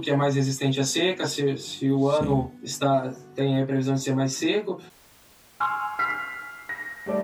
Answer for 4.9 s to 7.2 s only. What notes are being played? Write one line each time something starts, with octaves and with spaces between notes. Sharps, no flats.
G#5 C6 C#6 E6 F6
F6 B6 C7
A#6
G3 A3 D5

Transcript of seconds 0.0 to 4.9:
que é mais resistente à seca, se, se o ano está tem a previsão de ser mais seco.